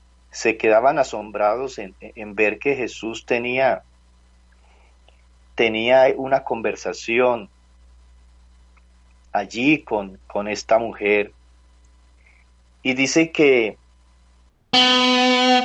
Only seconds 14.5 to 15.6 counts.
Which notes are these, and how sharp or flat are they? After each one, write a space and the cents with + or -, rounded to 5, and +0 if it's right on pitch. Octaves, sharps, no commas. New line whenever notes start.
B3 +30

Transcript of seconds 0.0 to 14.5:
se quedaban asombrados en, ver que Jesús tenía, tenía una conversación allí con, con esta mujer. Y dice que,